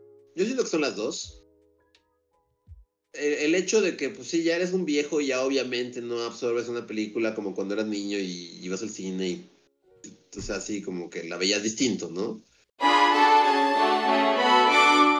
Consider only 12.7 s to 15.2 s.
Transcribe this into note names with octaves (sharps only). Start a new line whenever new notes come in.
D4 F4 G#4 B5
D4 F#4 A4 A5
C#4 G#4
A3 D4 F#4 A4
A3 C#4 G#4
B3 F#4 A4 B5
D4 F#4 A4 D6